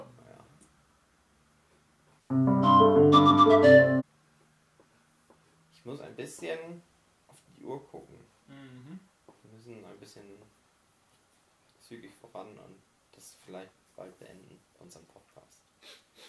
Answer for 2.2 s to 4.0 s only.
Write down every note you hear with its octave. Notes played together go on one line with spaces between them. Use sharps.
C3
G3
G2 C6
A3
D3
G2 D6
D6
G2
D6
A3 E5
C3 D5
C4